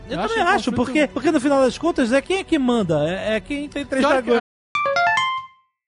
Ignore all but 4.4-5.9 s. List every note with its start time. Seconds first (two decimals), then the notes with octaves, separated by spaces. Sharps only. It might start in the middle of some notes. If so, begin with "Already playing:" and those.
4.75 D6
4.86 C#5
4.96 F5
5.07 A5
5.17 C6